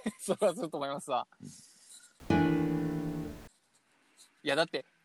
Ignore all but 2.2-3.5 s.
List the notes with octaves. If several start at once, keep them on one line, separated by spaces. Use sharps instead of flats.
D#2 E3 A3 D4 E4 G#5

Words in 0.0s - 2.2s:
それはすると思いますわ。